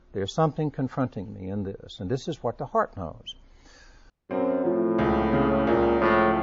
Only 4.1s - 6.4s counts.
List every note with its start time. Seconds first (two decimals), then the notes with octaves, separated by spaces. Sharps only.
4.30 F#2 C4
4.64 A2 F3
4.99 C#2
5.33 C#3
5.67 C#2 A#2
6.00 A2 F3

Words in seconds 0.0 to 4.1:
There's something confronting me in this. And this is what the heart knows.